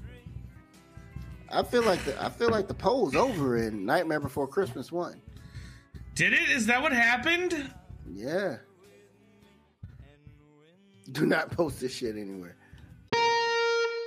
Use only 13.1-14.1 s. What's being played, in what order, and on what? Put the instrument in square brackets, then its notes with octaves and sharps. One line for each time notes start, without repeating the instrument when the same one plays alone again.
[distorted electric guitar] A#4